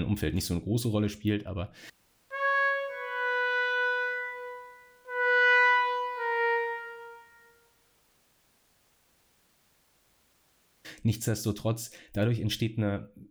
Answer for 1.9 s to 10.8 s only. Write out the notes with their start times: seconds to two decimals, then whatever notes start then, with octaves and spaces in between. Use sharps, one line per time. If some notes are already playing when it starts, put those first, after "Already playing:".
2.33 C#5
2.88 B4
5.07 B4
6.17 A#4